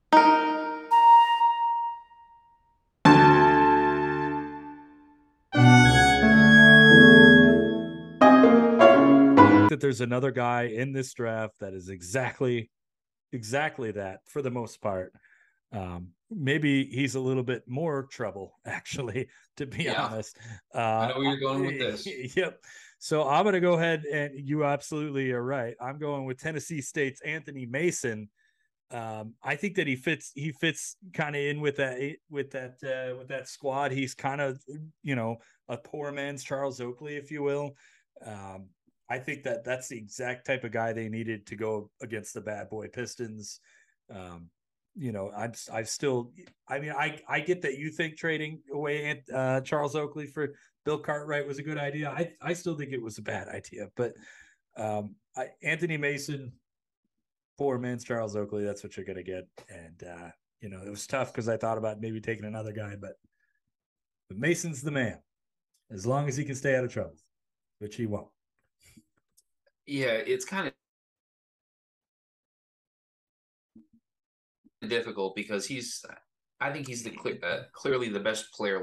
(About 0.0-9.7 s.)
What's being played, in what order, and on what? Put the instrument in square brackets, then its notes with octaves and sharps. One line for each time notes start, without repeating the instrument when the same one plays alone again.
[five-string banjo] D#4 A#4
[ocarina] A#5
[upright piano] D2 [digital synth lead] A5
[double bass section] B2 [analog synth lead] D4 [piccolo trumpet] F#5
[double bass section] C#2 [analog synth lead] G#6
[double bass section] D3 [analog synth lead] A3 [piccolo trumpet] G#6
[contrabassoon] E2
[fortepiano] C4 D#5 G#5
A#3
E4 F4 C#5 F5
C#3
G#2 B4 B5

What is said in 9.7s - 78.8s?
that there's another guy in this draft that is exactly exactly that for the most part. Um, maybe he's a little bit more trouble, actually, to be Yeah. honest. Uh, I know where you're going with this. Yep. So I'm going to go ahead and you absolutely are right. I'm going with Tennessee State's Anthony Mason. Um, I think that he fits. He fits kind of in with that with that uh, with that squad. He's kind of you know a poor man's Charles Oakley, if you will. Um, I think that that's the exact type of guy they needed to go against the bad boy Pistons. Um, you know, I'm I still. I mean, I I get that you think trading away uh, Charles Oakley for Bill Cartwright was a good idea. I I still think it was a bad idea, but um, I, Anthony Mason, poor man's Charles Oakley. That's what you're gonna get, and uh, you know it was tough because I thought about maybe taking another guy, but but Mason's the man, as long as he can stay out of trouble, which he won't. Yeah, it's kind of difficult because he's I think he's the cle- uh, clearly the best player